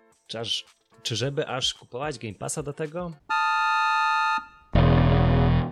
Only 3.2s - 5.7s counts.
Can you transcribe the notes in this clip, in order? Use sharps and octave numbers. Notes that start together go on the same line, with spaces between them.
A5 D#6 F6
E1 E2 C#3